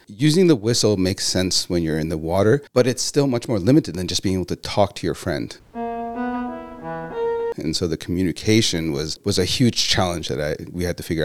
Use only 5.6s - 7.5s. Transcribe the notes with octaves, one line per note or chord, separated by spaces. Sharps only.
A#3
B3
E4
E3
A#4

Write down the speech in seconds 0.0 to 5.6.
Using the whistle makes sense when you're in the water, but it's still much more limited than just being able to talk to your friend.